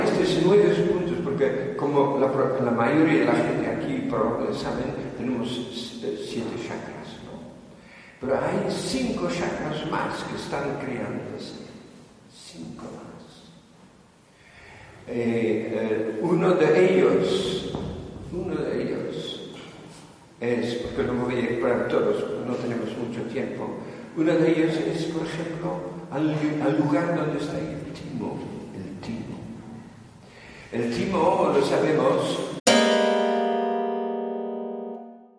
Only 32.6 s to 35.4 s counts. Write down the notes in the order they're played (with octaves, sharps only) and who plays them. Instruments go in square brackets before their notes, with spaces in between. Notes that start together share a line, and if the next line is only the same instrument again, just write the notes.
[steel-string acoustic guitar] G3 G#3 A#3 B3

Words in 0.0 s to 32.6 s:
estos nuevos porque como la, la mayoría de la gente aquí probablemente saben, tenemos siete chakras, ¿no? Pero hay cinco chakras más que están creándose. Cinco más. Eh, eh, uno de ellos, uno de ellos es, porque no voy a explorar todos, porque no tenemos mucho tiempo, uno de ellos es, por ejemplo, al, lugar donde está el timo. El timo, lo sabemos,